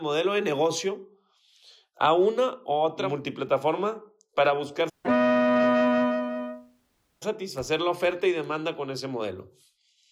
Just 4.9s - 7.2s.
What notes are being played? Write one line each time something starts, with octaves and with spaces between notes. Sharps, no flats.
B3 D#5